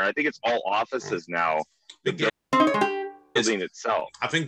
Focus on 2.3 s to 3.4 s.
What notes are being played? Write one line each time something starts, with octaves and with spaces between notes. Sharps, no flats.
C4
D#4
C#5
G#3
G4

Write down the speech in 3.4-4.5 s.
is. building itself. I think